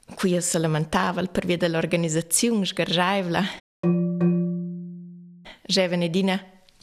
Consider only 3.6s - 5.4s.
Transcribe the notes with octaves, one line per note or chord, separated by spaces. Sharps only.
F3 F4
F3 F4